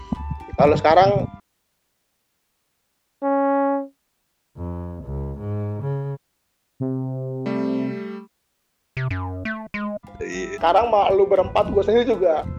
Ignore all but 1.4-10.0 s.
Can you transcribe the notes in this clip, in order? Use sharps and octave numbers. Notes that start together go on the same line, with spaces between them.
C#4
F2
C#2
G#2
C#3
C3
G3 A3
C3
F#2
A3
G#3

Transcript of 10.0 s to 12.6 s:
Iya. sekarang mah lu berempat gue sendiri juga.